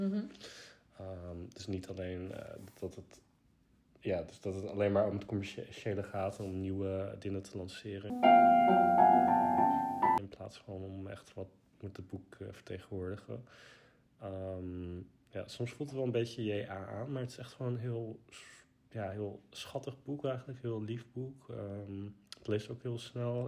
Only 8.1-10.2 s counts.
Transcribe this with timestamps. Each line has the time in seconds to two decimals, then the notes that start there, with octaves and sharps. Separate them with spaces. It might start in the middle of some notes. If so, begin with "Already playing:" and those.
Already playing: B3
8.23 B3 F5 G5
8.68 F#3 F5 G5
8.98 F#5 G#5
9.13 B3
9.28 G5 A5
9.57 C#3 G5 A5
10.02 A5 B5